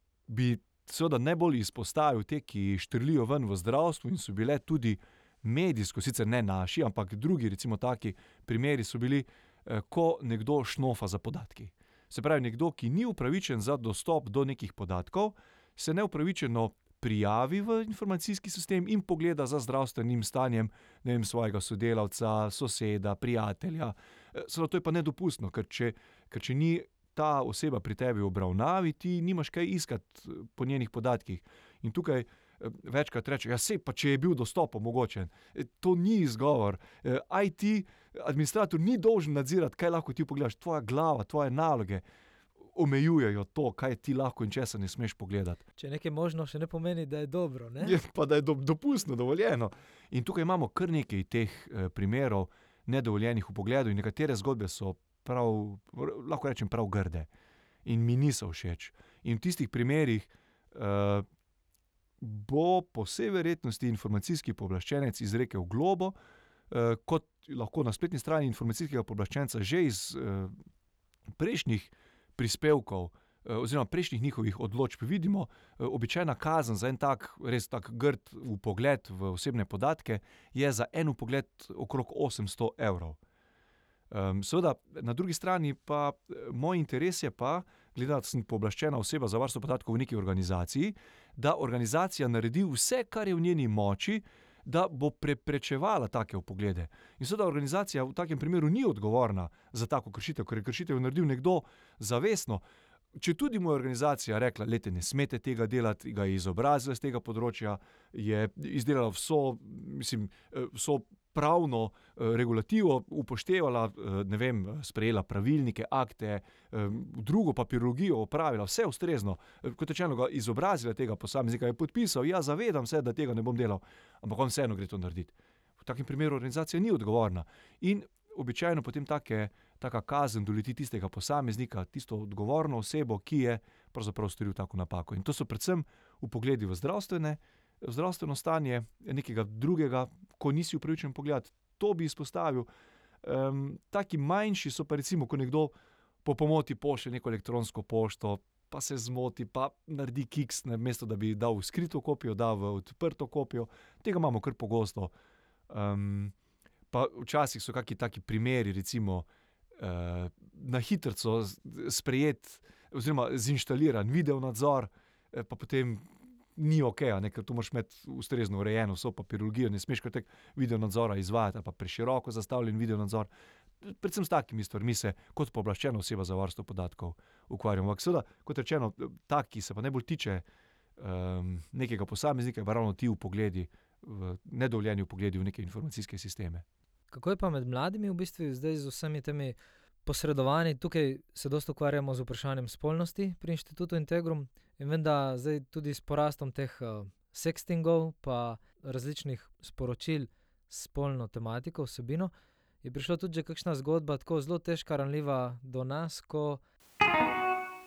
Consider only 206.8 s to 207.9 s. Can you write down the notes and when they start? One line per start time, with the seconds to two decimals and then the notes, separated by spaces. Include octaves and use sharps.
207.01 G#4
207.08 F4
207.14 D#4
207.20 B3
207.26 F#4